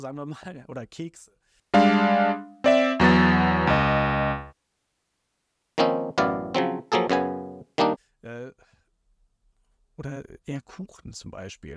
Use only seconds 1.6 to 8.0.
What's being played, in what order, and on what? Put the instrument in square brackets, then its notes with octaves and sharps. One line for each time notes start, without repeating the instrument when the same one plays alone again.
[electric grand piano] G3 G#3 D4 F5
C4 D5 E5
E2 F#3 B3 A6
C#2 D#5
[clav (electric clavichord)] D#3 F3 A#3 C4 C#4 D#4
A1 F#2 B3 E4 D5 F5
C#3 F3 F#3 C4
F3 F#3 A#3 G#4 A4
F#2 C#3 B3 G#5
D#3 G3 A#3 D4 D#4